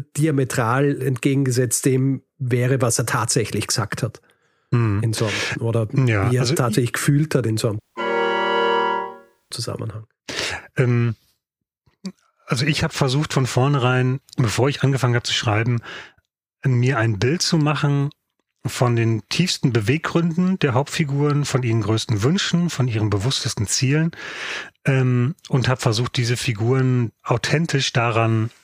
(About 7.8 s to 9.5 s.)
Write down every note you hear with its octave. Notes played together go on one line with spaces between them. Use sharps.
A#2 G3 A#4 C#5 A#5 B5